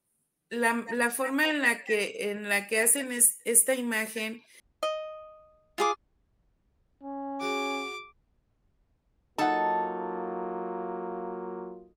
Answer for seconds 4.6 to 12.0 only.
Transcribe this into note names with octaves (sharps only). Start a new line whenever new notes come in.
D#5
F4 G#4 D6
C#4
F#4 G#4 D6
F#3 A#3 D#4 F4 A4 F#5 A5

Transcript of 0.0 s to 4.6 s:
la, la, forma en la que, en la que hacen esta imagen